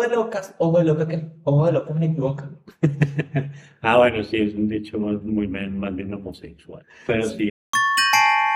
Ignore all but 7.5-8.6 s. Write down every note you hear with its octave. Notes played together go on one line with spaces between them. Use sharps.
C#6 A6
G6 A#6 D#7 F#7
G#5 A5 C7 D7